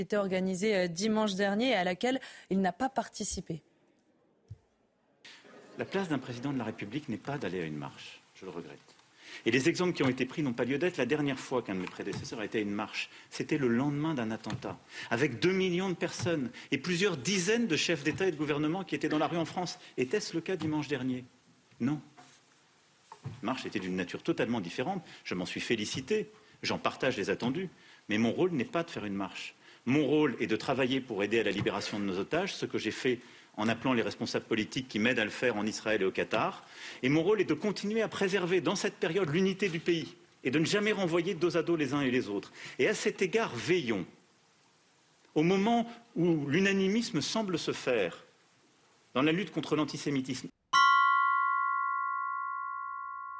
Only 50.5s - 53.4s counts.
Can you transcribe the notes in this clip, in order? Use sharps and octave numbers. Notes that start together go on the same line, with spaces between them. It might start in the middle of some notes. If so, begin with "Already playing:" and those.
C6 C#6 F6 B6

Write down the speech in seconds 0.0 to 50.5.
était organisée dimanche dernier et à laquelle il n'a pas participé. La place d'un président de la République n'est pas d'aller à une marche. Je le regrette. Et les exemples qui ont été pris n'ont pas lieu d'être. La dernière fois qu'un de mes prédécesseurs a été à une marche, c'était le lendemain d'un attentat, avec deux millions de personnes et plusieurs dizaines de chefs d'État et de gouvernement qui étaient dans la rue en France. Était-ce le cas dimanche dernier? Non. La marche était d'une nature totalement différente. Je m'en suis félicité. J'en partage les attendus. Mais mon rôle n'est pas de faire une marche. Mon rôle est de travailler pour aider à la libération de nos otages, ce que j'ai fait en appelant les responsables politiques qui m'aident à le faire en Israël et au Qatar. Et mon rôle est de continuer à préserver dans cette période l'unité du pays et de ne jamais renvoyer dos à dos les uns et les autres. Et à cet égard, veillons. Au moment où l'unanimisme semble se faire dans la lutte contre l'antisémitisme,